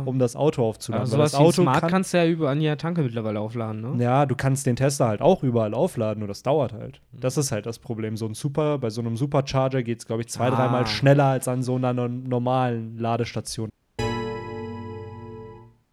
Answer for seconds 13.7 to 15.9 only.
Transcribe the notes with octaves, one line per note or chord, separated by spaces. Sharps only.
G1 A#2 A4 G#5 B5 D#7